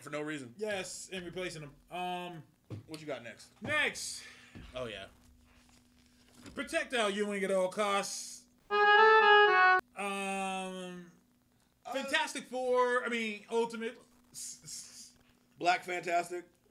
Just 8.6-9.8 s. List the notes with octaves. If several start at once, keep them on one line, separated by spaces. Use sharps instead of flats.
G#4
G#4
A4
G#4
F#4